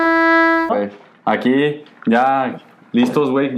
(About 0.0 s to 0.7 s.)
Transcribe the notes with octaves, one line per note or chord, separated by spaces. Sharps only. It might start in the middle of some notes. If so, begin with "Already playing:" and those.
Already playing: E4